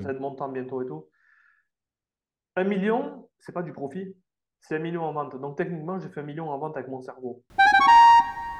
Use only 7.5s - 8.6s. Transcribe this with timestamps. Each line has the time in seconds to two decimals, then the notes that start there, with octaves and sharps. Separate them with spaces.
7.59 G5
7.66 G#5
7.73 G5
7.80 C#6
7.88 A#5